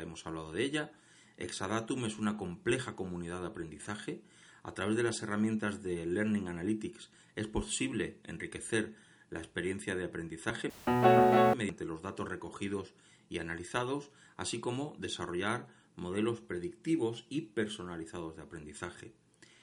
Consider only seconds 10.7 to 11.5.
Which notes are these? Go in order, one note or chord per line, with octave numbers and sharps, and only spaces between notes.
B2
A3 F#4 C#5
B2
A3 F#4 C#5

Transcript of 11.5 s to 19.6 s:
mediante los datos recogidos y analizados, así como desarrollar modelos predictivos y personalizados de aprendizaje.